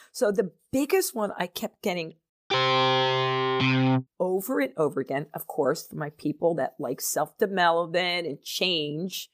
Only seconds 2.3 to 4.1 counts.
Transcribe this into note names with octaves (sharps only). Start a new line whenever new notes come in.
G4 C5
C3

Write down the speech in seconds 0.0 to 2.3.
So the biggest one I kept getting